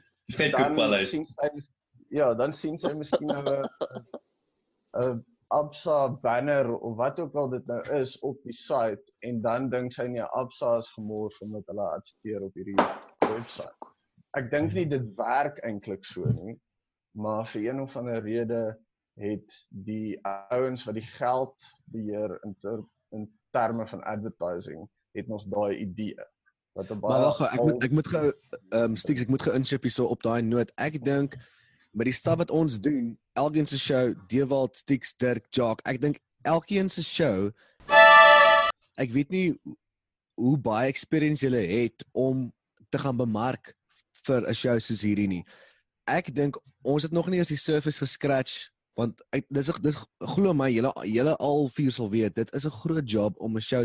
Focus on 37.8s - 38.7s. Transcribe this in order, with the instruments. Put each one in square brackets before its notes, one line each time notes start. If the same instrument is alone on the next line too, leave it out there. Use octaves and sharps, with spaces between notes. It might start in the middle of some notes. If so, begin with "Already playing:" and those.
[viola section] D5 E5 [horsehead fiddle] A5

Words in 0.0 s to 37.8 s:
vet koppel is. Ja, dan sien sy miskien nou 'n Absa banner of wat ook al dit nou is op die site en dan dink sy nie Absa is gemors omdat hulle adverteer op hierdie webwerf. Ek dink nie dit werk eintlik so nie, maar vir een of ander rede het die ouens wat die geld beheer in ter, in terme van advertising het ons daai idee wat baie Maar wag, ek moet ek moet gou ehm um, stiek ek moet geinship hier so op daai noot. Ek dink met die stap wat ons doen elkeen se show, Dewald, Stix, Dirk, Jock. Ek dink elkeen se show,